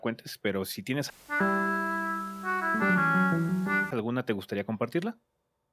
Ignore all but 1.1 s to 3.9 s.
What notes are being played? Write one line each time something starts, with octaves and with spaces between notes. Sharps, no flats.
D4
G3 E4
F#4
E4
A3
G3 D4
F#3
E3 C#4
F#3
E3
F#3
G3 D4